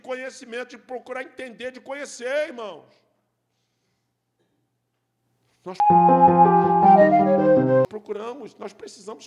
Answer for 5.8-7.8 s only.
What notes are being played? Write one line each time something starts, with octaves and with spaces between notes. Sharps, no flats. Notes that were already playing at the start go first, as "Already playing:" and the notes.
Already playing: G#5
F3
C4
F3
G4
F3
G3 G5
D#3 D#5
F5
G3
C#5
D#3 C5
C3
C5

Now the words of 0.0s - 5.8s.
conhecimento, de procurar entender, de conhecer, irmãos. Nós